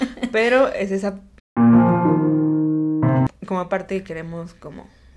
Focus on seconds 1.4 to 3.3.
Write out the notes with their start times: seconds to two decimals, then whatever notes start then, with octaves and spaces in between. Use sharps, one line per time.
1.57 A#2
1.73 F3
1.89 F3
2.05 D#3
3.02 C3